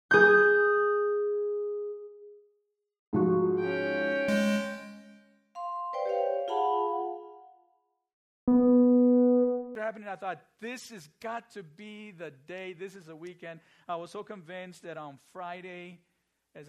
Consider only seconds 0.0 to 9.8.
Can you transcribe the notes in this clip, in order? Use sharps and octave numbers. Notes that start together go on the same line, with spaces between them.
G#4 G6
G#2 F3 F#4
C#4 G5
G#3
F5 C6
B4 C5 D5 G5
G4 C#5 F5
F4 G#4 F5 F#5 A5 B5
B3